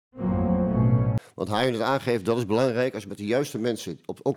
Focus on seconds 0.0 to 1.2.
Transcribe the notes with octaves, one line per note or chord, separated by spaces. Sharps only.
A1 F2 F3 F#3 A#3 C4
A1 B2 A3 C#4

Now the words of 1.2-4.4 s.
Want hij het aangeeft, dat is belangrijk als je met de juiste mensen, op, ook